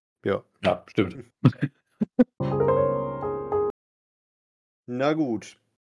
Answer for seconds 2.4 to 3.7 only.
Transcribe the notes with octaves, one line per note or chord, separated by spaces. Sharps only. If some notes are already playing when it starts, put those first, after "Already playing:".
Already playing: C#2 C#3 G3 C5
G#4
A#4
C5
C#5
G#4
G#4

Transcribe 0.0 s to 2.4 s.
Ja. Ja, stimmt.